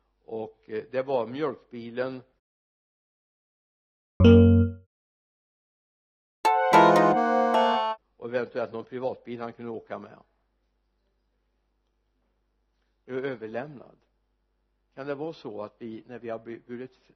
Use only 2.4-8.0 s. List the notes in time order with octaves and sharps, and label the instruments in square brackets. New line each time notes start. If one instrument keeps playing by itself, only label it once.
[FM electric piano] F#2 A#3
[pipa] A4 [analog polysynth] C5 F#5
[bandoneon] E3 G#3 F4 [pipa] E4 A4 A#4
[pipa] D#4
[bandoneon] A#3
[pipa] A3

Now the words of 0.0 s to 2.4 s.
Och eh, det var mjölkbilen